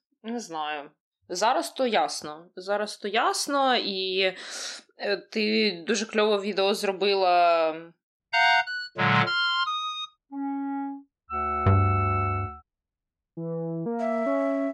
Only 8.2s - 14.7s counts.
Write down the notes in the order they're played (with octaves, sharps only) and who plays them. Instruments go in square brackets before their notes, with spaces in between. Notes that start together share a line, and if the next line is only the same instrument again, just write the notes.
[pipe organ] F5 F#5 A#5 F#6 G6
F#6
A#2 D3 F#3 G#3
C6 F6
D#6
[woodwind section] C#4
D2 F#5 E6
[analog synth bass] G2
[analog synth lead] E3
A#3
[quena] E5
[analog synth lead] C#4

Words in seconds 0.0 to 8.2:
не знаю. Зараз то ясно. Зараз то ясно, і е, ти дуже кльове відео зробила,